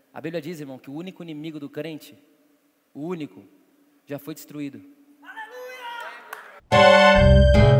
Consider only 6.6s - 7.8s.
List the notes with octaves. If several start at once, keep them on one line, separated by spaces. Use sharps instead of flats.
G3 C#5 D5 F#5 A5 C6
F1 C2 G6
A2 C3 G#4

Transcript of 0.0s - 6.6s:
A Bíblia diz, irmão, que o único inimigo do crente, o único, já foi destruído.